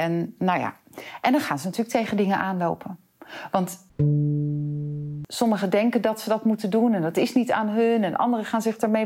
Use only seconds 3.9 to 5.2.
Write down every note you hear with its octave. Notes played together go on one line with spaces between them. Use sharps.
D3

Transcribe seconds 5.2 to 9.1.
sommigen denken dat ze dat moeten doen en dat is niet aan hun. En anderen gaan zich daarmee